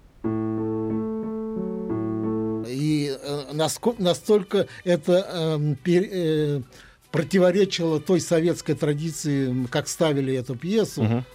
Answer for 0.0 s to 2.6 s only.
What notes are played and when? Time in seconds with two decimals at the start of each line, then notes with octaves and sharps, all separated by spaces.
0.24 A2
0.58 A3
0.90 A3
1.23 A3
1.56 F#3
1.89 A2
2.23 A3